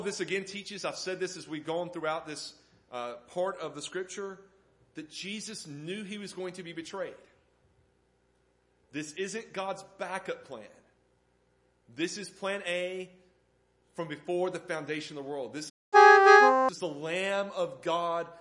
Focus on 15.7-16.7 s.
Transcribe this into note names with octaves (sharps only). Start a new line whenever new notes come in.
G4 G#4 G#5
G#4 G#5
C4